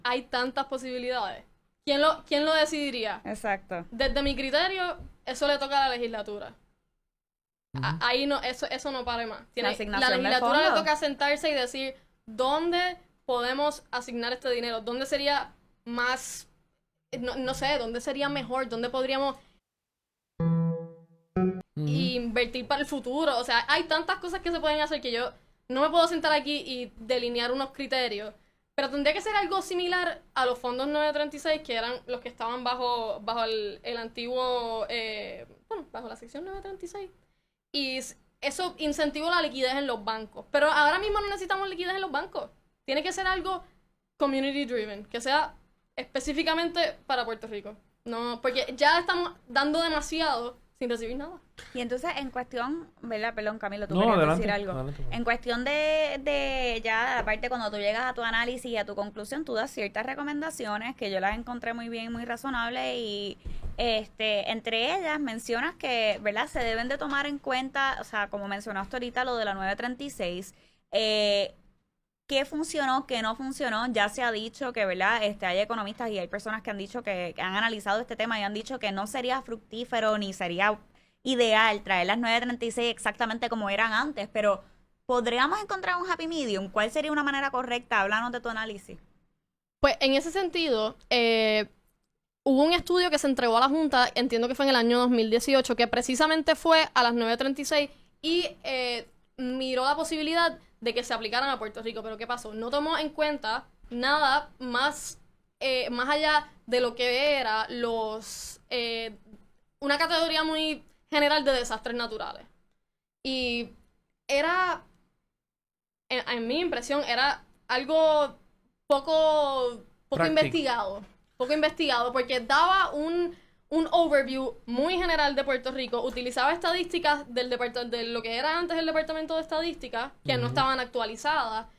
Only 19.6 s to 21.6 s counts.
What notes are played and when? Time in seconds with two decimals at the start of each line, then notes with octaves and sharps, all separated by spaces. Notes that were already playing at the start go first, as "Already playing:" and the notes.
20.40 E3
21.36 F#3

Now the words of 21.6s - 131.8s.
invertir para el futuro. O sea, hay tantas cosas que se pueden hacer que yo no me puedo sentar aquí y delinear unos criterios. Pero tendría que ser algo similar a los fondos 936, que eran los que estaban bajo, bajo el, el antiguo, eh, bueno, bajo la sección 936. Y eso incentivó la liquidez en los bancos. Pero ahora mismo no necesitamos liquidez en los bancos. Tiene que ser algo community driven, que sea específicamente para Puerto Rico. No, porque ya estamos dando demasiado sin recibir nada. Y entonces, en cuestión, ¿verdad? Perdón, Camilo, tú No, querías adelante, decir algo. adelante. En cuestión de, de, ya, aparte, cuando tú llegas a tu análisis y a tu conclusión, tú das ciertas recomendaciones que yo las encontré muy bien, muy razonables y, este, entre ellas mencionas que, ¿verdad? Se deben de tomar en cuenta, o sea, como mencionaste ahorita, lo de la 936, eh, qué funcionó, qué no funcionó. Ya se ha dicho que, ¿verdad? Este, hay economistas y hay personas que han dicho que, han analizado este tema y han dicho que no sería fructífero ni sería ideal traer las 936 exactamente como eran antes, pero ¿podríamos encontrar un happy medium? ¿Cuál sería una manera correcta? Háblanos de tu análisis. Pues en ese sentido, eh, hubo un estudio que se entregó a la Junta, entiendo que fue en el año 2018, que precisamente fue a las 9.36 y eh, miró la posibilidad de que se aplicaran a Puerto Rico. Pero ¿qué pasó? No tomó en cuenta nada más, eh, más allá de lo que era los... eh, una categoría muy general de desastres naturales. Y era, en, en mi impresión, era algo poco, poco investigado. Poco investigado, porque daba un, un overview muy general de Puerto Rico, utilizaba estadísticas del de lo que era antes el Departamento de Estadística, que no estaban actualizadas.